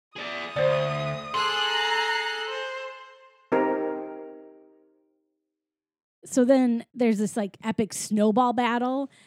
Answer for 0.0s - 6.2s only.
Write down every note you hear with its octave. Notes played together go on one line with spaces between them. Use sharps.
G#4 D5 D#6
D2 C5 D5
G#4 A4 C6 F#6 C7
A#5
C5
C4 D#4 G4 A#4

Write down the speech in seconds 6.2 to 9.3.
so then there's this like epic snowball battle,